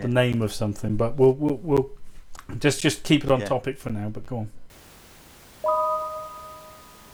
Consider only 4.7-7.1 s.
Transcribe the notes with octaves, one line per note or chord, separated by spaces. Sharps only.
D#5 B5 D#6